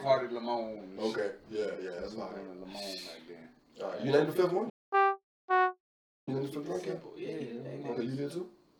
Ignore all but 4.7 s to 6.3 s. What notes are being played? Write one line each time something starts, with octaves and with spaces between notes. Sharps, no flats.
G4
F#4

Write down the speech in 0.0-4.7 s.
Bacardi Limon. Okay. Yeah, yeah, that's That's why fine. Limon back then. All right, you named the fifth one.